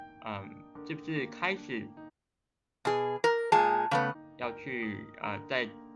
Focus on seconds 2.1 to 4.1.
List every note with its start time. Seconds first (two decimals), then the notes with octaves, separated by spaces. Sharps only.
2.85 B2 G#4
3.24 A#4
3.52 A#2 G#3 G#4 A5
3.91 C#3 A3 B3